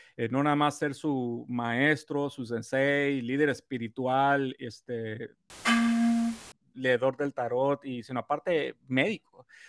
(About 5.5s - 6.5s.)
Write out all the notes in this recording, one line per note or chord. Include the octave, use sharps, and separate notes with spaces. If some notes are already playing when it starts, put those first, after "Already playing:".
A#3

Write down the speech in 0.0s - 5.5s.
eh, no nada más ser su maestro, su sensei, líder espiritual, este,